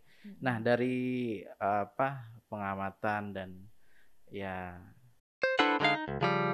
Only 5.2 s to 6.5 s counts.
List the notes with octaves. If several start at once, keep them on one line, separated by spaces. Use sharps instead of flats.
C5
D4 E4 A4 B4 C5 F#5
D3 F#3 G#3 D#4 F5
D#4
C#2
C#3 F3 G3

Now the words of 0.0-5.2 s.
Okay. Nah, dari apa pengamatan dan ya